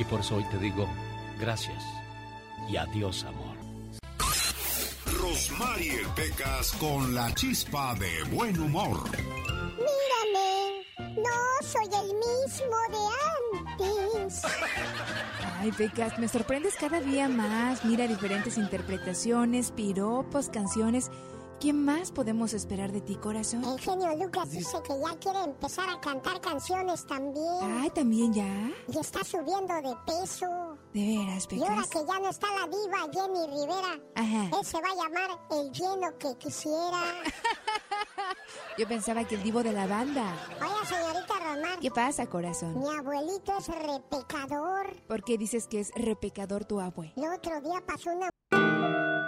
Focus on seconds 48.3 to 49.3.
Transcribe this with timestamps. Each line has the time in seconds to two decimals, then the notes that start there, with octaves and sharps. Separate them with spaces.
48.52 D#3 E3 A3 G4 D6 F#6
48.83 E5 F5